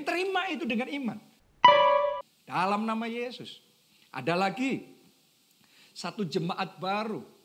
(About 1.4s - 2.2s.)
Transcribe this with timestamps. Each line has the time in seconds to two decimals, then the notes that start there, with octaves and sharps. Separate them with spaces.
1.65 B5
1.68 D5
1.72 C#5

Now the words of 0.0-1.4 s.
Terima itu dengan iman.